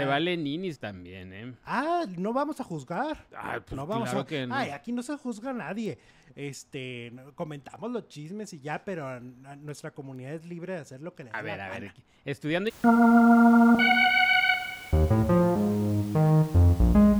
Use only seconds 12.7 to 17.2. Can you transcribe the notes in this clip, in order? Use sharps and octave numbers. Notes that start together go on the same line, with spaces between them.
A#3
F#5
D#2
A2
F3
G#2
D#3
F2
A#1
G#3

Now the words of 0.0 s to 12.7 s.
Se vale ninis también, ¿eh? Ah, no vamos a juzgar. Ah, pues no vamos a... que Ay, aquí no se juzga a nadie. Este, comentamos los chismes y ya, pero nuestra comunidad es libre de hacer lo que le A ver, a ver. Estudiando